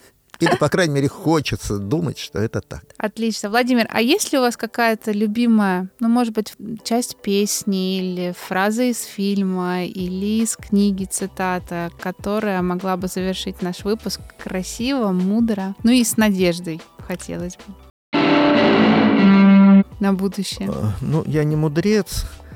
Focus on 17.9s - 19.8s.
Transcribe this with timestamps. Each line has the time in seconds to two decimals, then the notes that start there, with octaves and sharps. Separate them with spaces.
18.14 D4 E4 G4
18.55 G#2 A3 C#4 E4 G4
19.18 G3